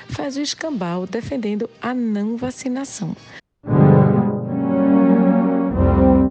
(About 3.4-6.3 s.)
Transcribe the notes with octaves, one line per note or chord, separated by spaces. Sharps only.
G2 B2 D3 F3 G3 G#3
F#3 G3 A#3 C#4
F1 C2 F2 G3 C4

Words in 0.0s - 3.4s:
faz o escambau defendendo a não vacinação.